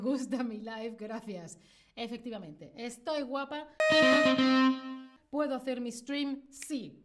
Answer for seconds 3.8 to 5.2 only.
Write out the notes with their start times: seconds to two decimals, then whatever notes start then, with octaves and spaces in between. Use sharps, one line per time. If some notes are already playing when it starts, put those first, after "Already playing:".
Already playing: D#5
3.92 D#4
4.02 C4
4.12 D4
4.25 C4
4.38 C4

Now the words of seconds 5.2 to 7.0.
puedo hacer mi stream, sí,